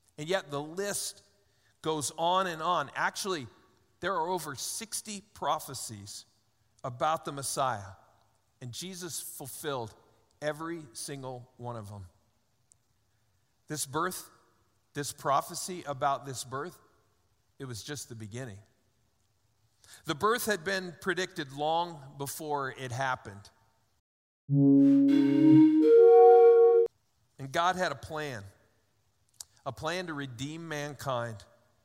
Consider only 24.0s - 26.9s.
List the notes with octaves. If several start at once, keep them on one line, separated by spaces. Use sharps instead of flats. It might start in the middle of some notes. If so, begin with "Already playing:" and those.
C#3
D#4
A#4
F#4